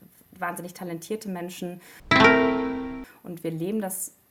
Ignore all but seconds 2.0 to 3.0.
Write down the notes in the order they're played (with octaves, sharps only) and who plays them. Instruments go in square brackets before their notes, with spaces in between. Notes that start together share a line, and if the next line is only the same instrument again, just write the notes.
[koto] E4
C4
A3
A#4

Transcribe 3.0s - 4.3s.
und wir leben das